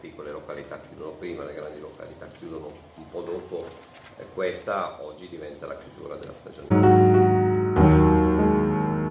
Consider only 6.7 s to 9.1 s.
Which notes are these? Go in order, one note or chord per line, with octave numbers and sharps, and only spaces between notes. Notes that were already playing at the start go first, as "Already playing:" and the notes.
Already playing: G#2 F#3
F#4
F#4
D#2 D#3 F#3
G#3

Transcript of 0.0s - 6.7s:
piccole località chiudono prima, le grandi località chiudono un po' dopo. E questa oggi diventa la chiusura della stagione